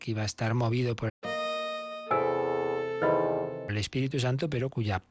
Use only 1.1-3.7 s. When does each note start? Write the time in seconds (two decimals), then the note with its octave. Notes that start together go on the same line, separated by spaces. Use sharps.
1.25 A#3 D#5
2.11 E2 C3 E3 A4 E5 G#5 E6
3.02 E2 C3 D#3 E3 B4 D#5 B5